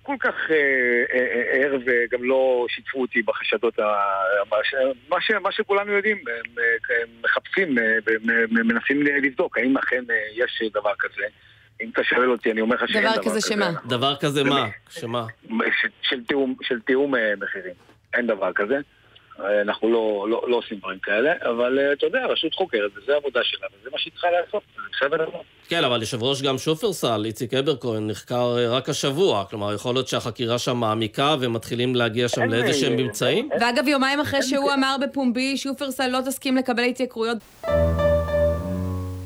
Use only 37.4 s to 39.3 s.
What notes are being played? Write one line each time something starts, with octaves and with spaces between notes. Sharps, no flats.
E5
E2 D5
E2 D5
E2 D5
F#2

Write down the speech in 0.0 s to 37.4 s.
כל כך ער וגם לא שיתפו אותי בחשדות, מה שכולנו יודעים, הם מחפשים ומנסים לבדוק האם אכן יש דבר כזה. אם אתה שואל אותי, אני אומר לך שאין דבר כזה. דבר כזה שמה? דבר כזה מה? שמה? של תיאום מחירים. אין דבר כזה. אנחנו לא, לא, לא עושים דברים כאלה, אבל אתה יודע, רשות חוקרת, וזה העבודה שלה, וזה מה שהיא צריכה לעשות, זה בסדר גמור. כן, אבל יושב ראש גם שופרסל, איציק אברקוין, נחקר רק השבוע, כלומר, יכול להיות שהחקירה שם מעמיקה ומתחילים להגיע שם לאיזה שהם ממצאים? ואגב, יומיים אחרי שהוא אמר בפומבי, שופרסל לא תסכים לקבל התייקרויות,